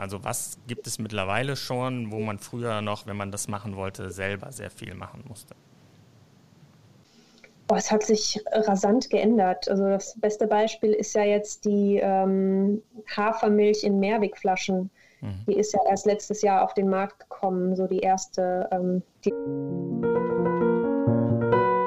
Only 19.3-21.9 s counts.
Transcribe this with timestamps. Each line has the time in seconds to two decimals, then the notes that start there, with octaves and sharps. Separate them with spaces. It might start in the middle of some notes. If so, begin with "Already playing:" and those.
Already playing: C#4 A#4
19.46 C#3
19.69 F3
19.91 A#3
20.03 A#4
20.15 F3 B4
20.30 A#4
20.38 F3
20.45 B4
20.61 A#3 A#4
20.84 C#4
21.07 A#2
21.30 A#2
21.41 A#4
21.52 F#3 B4